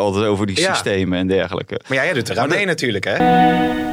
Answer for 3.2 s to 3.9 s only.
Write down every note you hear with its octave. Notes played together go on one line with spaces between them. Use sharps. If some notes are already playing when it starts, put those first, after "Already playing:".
Already playing: F3 B3 D#4 F#5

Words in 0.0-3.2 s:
Altijd over die Ja. systemen en dergelijke. Maar jij doet er aan mee natuurlijk, hè?